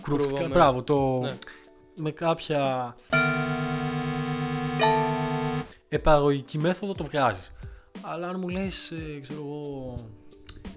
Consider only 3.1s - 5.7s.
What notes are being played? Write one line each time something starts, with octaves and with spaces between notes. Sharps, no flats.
D3 D#3 B3 E5 F6 D7
A4 E5 A5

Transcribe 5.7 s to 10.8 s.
επαγωγική μέθοδο το βγάζεις. Αλλά αν μου λες, ε, ξέρω εγώ.